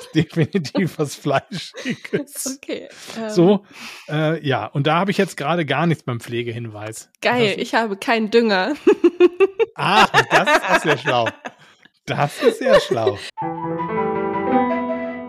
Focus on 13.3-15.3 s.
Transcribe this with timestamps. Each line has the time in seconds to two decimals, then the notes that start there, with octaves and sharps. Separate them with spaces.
13.37 A5
13.42 E3 G5
13.56 A5
13.61 B5
13.63 E3
13.70 F3
13.79 B5
13.89 A3
13.96 G3 B5
14.15 G3 B5
14.33 G3 B5
14.47 C4
14.52 B3 G5
14.70 E5
14.89 E5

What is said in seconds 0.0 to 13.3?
definitiv was Fleischiges. Okay. ähm, So, äh, ja, und da habe ich jetzt gerade gar nichts beim Pflegehinweis. Geil, Das, ich habe keinen Dünger. ah, das ist auch sehr schlau. Das ist sehr schlau.